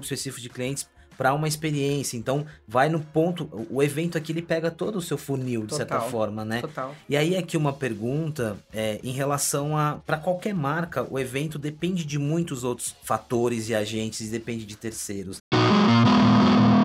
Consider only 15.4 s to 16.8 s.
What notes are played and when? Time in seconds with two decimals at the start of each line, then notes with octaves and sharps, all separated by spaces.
15.53 A#2 D#4 F#4
15.70 F#3 G#3
15.88 A#2 A#3
16.05 F#3 G#3 B3
16.22 A#2
16.40 F#3
16.57 A#2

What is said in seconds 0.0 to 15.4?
específico de clientes para uma experiência. Então, vai no ponto. O evento aqui ele pega todo o seu funil, de Total. certa forma, né? Total. E aí, aqui uma pergunta é, em relação a. Para qualquer marca, o evento depende de muitos outros fatores e agentes, depende de terceiros,